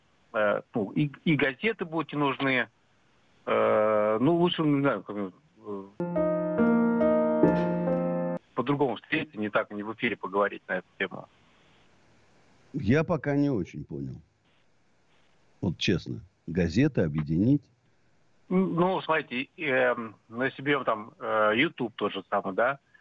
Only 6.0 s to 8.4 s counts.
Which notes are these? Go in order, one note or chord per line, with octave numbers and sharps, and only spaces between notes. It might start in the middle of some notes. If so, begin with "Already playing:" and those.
Already playing: F3
D#4
A#3
D#4
F3
C4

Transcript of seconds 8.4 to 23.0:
по-другому встретиться, не так, не в эфире поговорить на эту тему. Я пока не очень понял. Вот честно. Газеты объединить? Ну, смотрите, э, на себе там э, YouTube тоже самое, да,